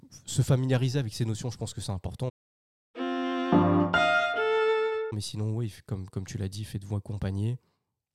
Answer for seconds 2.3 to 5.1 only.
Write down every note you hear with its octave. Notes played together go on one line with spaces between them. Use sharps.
C4 F4
G2 F3
D#5 F5 F6
A4